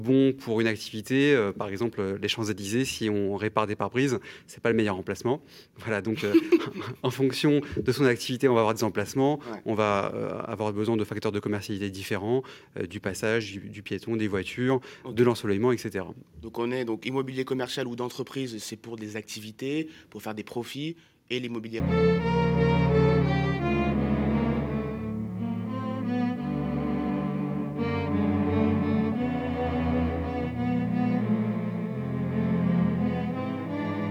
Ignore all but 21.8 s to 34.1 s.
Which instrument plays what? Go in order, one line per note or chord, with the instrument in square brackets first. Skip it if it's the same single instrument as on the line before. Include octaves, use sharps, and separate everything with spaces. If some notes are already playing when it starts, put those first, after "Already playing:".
Already playing: [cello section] E2 C#3 F3 G#3
A4
D#2 C#3 F3 A#4
A#4
A4
G4
D2 C#3 E3 G#3 F4
B3
A#3
A3
A2 F#3
A#3
C4
B3
D2 D3 G3 B3
F#2 D3 G3 A#3
G#3
A3
A3
E2 C#3 E3 B3
B3
A#2 F3 G#3 B3
B3
A3
F2 C3 F3 G#3
A3
A#3
B3
G#2 E3 G#3 C4
D4